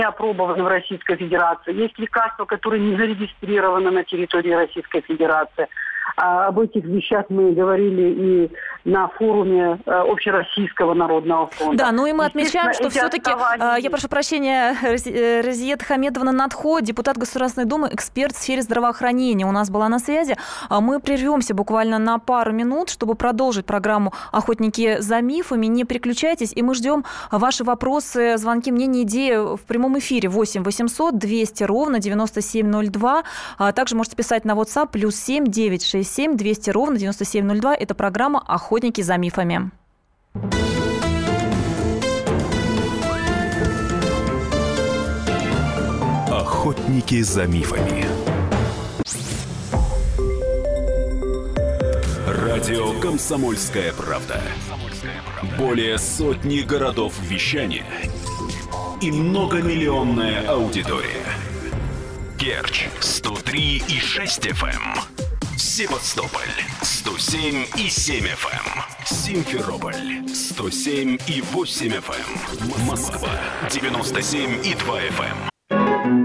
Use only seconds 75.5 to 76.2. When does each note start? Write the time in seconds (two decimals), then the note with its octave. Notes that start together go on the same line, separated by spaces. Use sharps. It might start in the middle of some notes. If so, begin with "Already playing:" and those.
75.71 G#2 E3 G#3 B3 C#5
75.80 B4
75.87 G#4
76.03 B2 B3